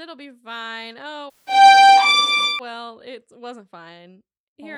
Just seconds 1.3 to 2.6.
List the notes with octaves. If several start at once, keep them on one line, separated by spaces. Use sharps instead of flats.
G5
D6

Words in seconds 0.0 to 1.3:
It'll be fine. Oh,